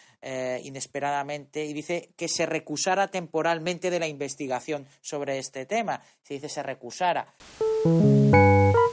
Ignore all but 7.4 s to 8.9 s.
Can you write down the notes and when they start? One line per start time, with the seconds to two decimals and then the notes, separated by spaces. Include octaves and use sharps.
7.61 A4
7.85 E3
8.00 C#3 G#3
8.33 G2 B4 G#5 C#7
8.74 A#4 B5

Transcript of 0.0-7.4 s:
eh, inesperadamente y dice que se recusara temporalmente de la investigación sobre este tema. Se dice se recusara.